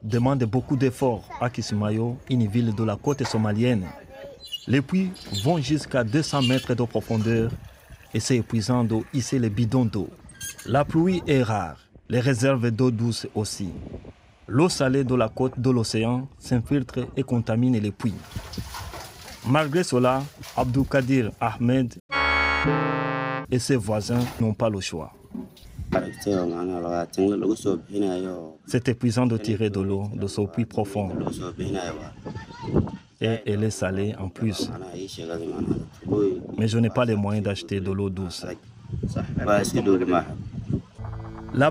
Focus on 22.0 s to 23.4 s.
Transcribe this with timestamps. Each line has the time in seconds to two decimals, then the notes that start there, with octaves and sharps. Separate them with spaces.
22.11 D2 C#4 C#6
22.64 C3 D#3 C#4 A4